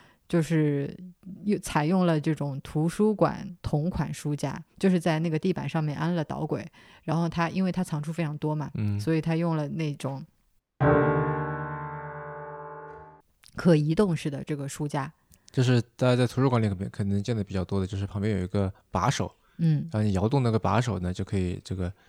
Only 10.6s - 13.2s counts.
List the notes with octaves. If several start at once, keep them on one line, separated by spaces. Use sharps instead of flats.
D#2 D3 D#3